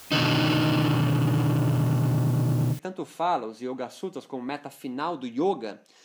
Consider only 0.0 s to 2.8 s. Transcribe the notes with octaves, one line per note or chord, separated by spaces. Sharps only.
B2 D3 D#3 D#4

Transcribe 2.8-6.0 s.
tanto fala os Yoga Sutras como meta final do yoga,